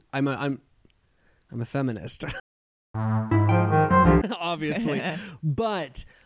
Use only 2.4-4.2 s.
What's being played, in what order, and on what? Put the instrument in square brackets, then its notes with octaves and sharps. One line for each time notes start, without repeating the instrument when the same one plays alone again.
[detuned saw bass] A2
[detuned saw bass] G#2 [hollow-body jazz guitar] E4
[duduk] F3 [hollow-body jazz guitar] G5
[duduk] D#3
[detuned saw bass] F#2 [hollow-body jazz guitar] F#3 [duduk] C5
[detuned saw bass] C2 [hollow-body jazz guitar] D3 E3 G4 [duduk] F3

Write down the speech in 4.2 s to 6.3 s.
obviously, but